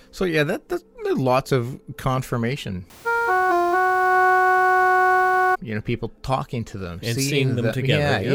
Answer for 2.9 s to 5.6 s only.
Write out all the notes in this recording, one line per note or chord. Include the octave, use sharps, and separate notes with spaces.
A#4
F#4
F4
F#4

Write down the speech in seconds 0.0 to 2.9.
So yeah, that that's there's lots of confirmation.